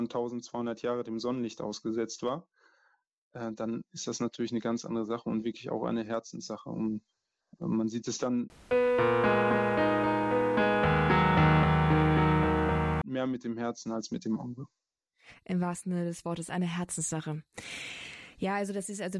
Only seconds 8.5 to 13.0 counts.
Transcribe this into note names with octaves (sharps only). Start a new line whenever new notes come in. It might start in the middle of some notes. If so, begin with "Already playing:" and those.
B3
A#2
G#3
G#3
D#4
D#4
B3
G#3
D#2
F#3
D#2
D#2
D#3
F#3
D#2
D#2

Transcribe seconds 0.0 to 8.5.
1200 Jahre dem Sonnenlicht ausgesetzt war, äh, dann ist das natürlich eine ganz andere Sache und wirklich auch eine Herzenssache. Und man sieht es dann